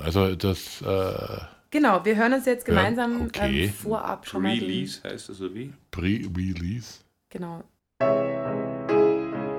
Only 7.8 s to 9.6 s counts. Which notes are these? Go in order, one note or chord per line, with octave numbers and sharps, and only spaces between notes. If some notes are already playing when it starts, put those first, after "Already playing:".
C3 E3 G#3 C#5 E5
C3 E3 G#3
C#3 G#3 E4 G#4
C#3 G#3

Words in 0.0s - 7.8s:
Also das äh, genau, wir hören uns jetzt gemeinsam okay. ähm, vorab schon mal den, Release heißt das oder wie? Pre-Release. genau,